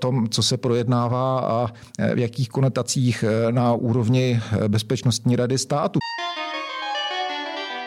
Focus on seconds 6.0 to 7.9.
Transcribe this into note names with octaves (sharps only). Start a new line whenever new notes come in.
A#5
F4
D#4
C#5
C5
G#5
D5
F#4
D4
E4
G4
B3